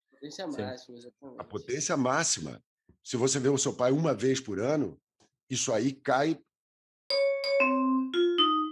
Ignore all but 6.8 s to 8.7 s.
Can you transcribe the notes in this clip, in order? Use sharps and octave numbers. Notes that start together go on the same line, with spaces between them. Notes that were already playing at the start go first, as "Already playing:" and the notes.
C#5
C#5
C4
F4
D#4